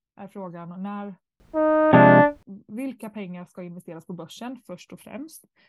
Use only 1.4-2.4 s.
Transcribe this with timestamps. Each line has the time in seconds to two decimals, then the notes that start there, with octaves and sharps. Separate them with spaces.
1.55 D#4
1.93 C3 F3 G#3 D4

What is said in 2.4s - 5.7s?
vilka pengar ska investeras på börsen först och främst?